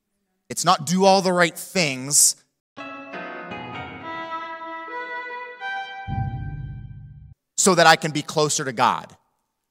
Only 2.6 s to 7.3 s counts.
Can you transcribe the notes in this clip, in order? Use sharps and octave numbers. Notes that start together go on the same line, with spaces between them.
C#4 E5
F3 F#3 G#3 B3 D#4 F4
G#2 B2 G#4
F2 C#3 C4 A#4 F#5
E4
E4
B4
G5
G1 C2 A#2 D3